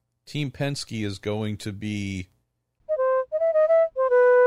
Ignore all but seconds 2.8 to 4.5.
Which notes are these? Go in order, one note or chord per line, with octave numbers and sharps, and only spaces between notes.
D#5
C5
D#5
E5
D#5
E5
C5
B4